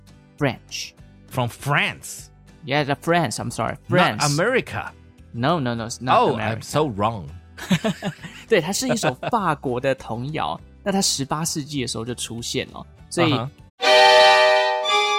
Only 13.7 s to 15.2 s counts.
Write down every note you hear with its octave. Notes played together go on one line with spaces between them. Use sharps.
G4 B4 D#5 G5 A5
G#4 D6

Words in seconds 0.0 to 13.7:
French. From France. Yeah, the France. I'm sorry, France. Not America. No, no, no. Not oh, America. I'm so wrong. 对，它是一首法国的童谣。那它十八世纪的时候就出现了，所以嗯哼